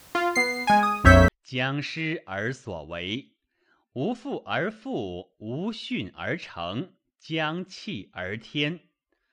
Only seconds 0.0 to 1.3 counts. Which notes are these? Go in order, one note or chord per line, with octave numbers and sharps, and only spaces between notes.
F4
B3 C7
G#3 G#5
D#6
A#1 F2 C#5 E5 G6 B6